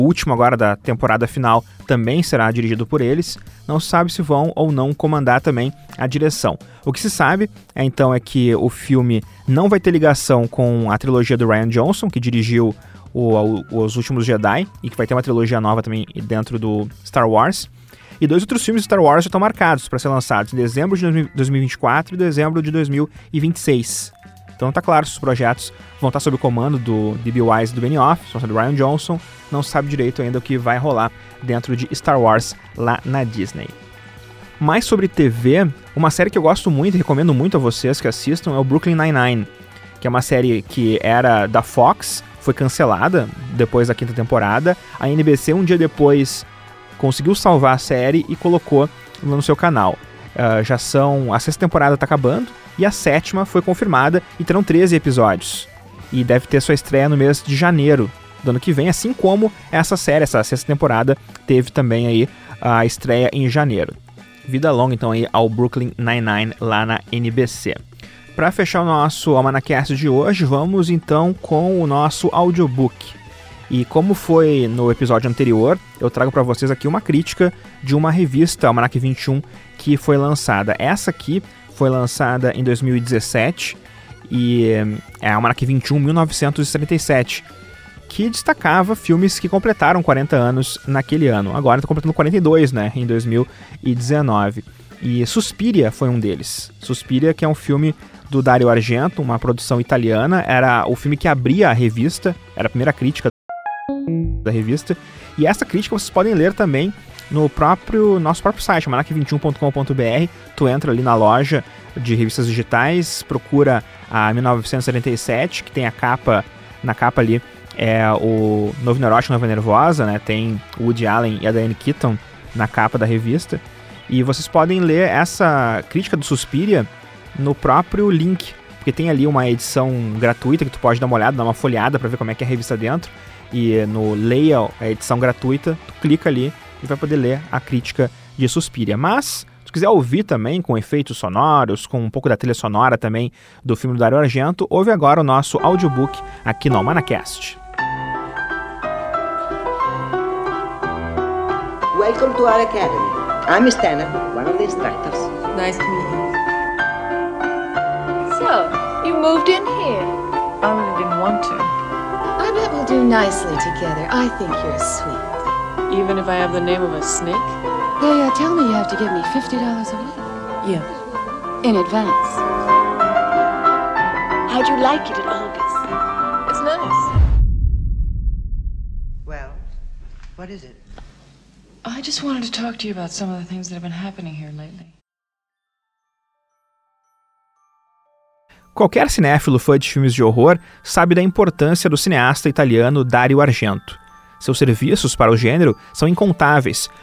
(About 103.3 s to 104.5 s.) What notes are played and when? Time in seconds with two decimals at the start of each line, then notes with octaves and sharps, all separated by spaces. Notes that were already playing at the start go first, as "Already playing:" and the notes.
103.49 F5
103.66 G#5
103.89 C#4
104.08 E3
104.24 G#1